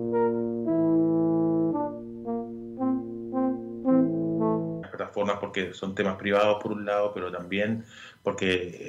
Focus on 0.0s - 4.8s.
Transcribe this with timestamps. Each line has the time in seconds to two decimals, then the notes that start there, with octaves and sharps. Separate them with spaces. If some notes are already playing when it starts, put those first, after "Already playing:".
Already playing: A#2
0.13 A#4
0.66 A2 E3 E4
1.73 A#2 D4
2.26 A#3
2.79 A#2 C4
3.33 C4
3.86 A2 E3 C4
4.39 A3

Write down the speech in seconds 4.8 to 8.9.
las plataformas porque son temas privados por un lado, pero también porque